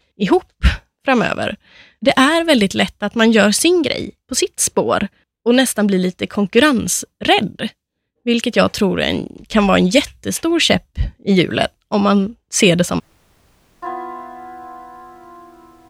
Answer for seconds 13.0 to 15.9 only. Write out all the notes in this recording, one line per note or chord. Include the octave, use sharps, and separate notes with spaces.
B3 E4 F4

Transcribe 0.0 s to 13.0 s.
ihop framöver? Det är väldigt lätt att man gör sin grej på sitt spår och nästan blir lite konkurrensrädd. Vilket jag tror en, kan vara en jättestor käpp i hjulet om man ser det som